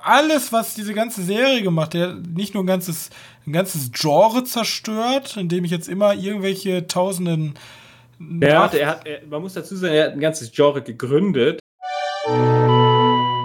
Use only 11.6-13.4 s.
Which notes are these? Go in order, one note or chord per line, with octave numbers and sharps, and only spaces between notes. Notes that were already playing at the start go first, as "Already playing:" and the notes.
D5 F#5 G5
B2 D#4 A4
B5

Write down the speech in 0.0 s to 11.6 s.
Alles, was diese ganze Serie gemacht, der nicht nur ein ganzes, ein ganzes Genre zerstört, indem ich jetzt immer irgendwelche tausenden. Er hat, er hat, er, man muss dazu sagen, er hat ein ganzes Genre gegründet.